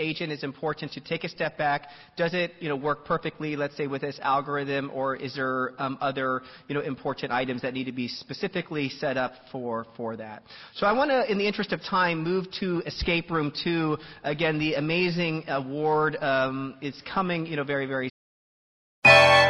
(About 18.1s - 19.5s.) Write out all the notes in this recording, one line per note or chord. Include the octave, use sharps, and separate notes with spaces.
F1 D5 E5 G5 A5 C#6 D#7